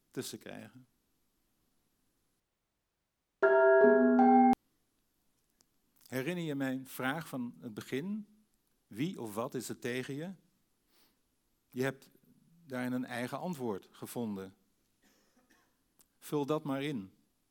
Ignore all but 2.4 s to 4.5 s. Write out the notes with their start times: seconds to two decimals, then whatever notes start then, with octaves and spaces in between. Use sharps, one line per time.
3.43 G4 E5 A#5 F6 G#6
3.81 B3 G#4
4.18 B3 G5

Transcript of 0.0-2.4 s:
tussen krijgen.